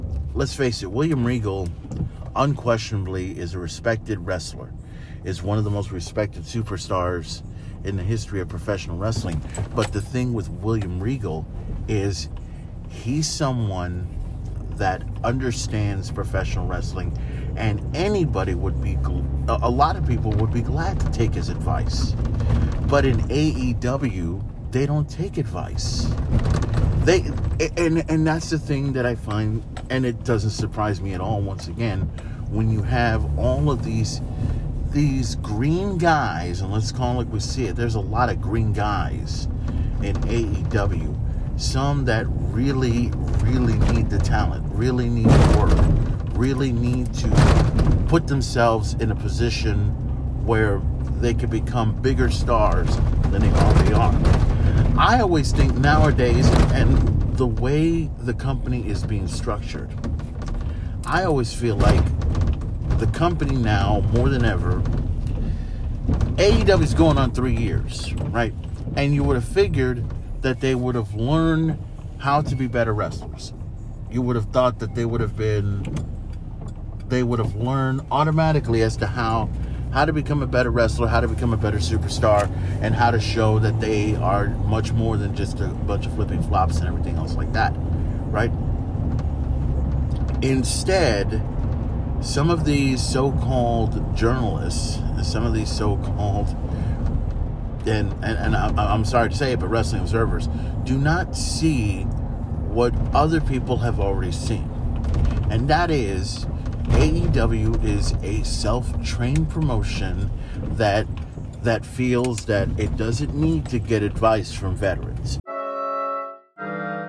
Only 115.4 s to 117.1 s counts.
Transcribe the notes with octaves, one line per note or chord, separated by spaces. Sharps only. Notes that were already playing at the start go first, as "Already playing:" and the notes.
G#3 C#4 F#4 E5
G2 D3 E3 G3 D#4 F5